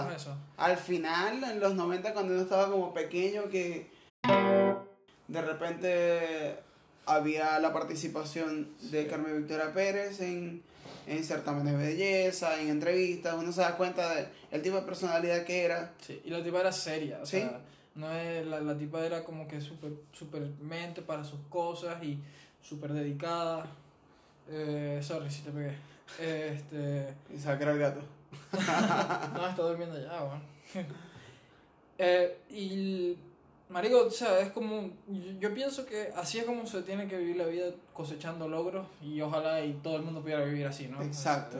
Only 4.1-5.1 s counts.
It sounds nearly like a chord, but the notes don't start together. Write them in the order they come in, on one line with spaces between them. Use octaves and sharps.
B3 G3 A#2